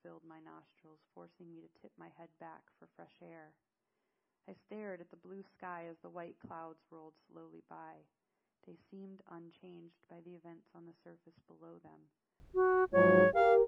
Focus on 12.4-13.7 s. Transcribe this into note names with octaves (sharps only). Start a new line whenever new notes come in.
F#4
G#2 F3 F#3 C#5
G4 A#4 F5